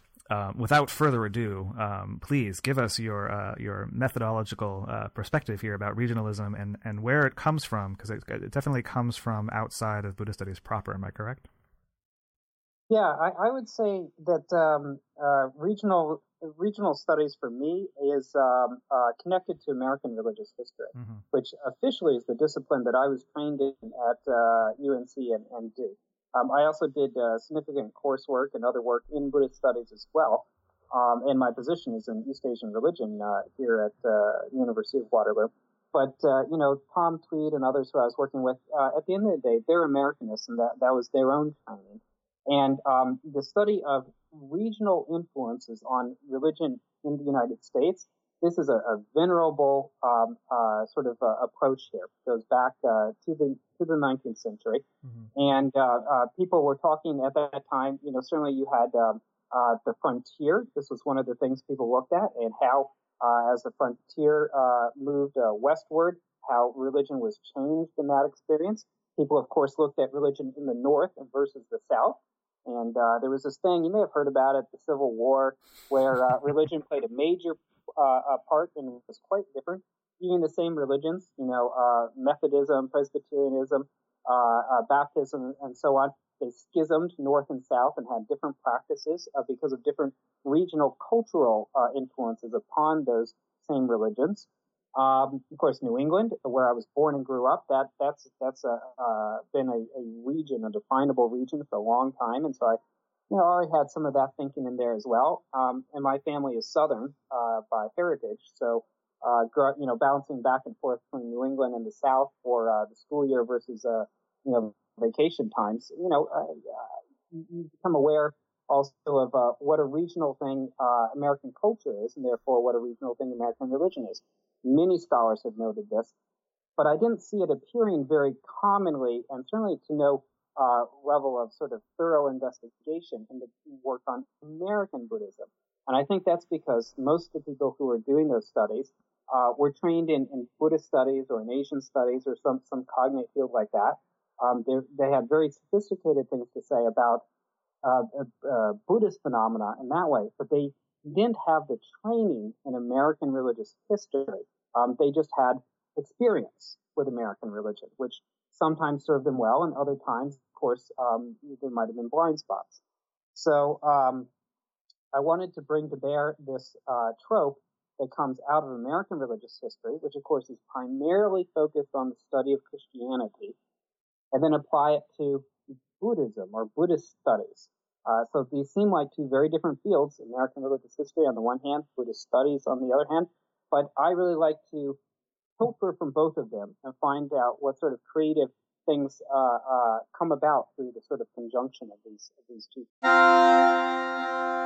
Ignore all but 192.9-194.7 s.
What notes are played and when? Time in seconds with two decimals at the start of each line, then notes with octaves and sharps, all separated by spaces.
193.03 C4 F4 F5 A#5
193.61 C4 F4
194.19 C4 F4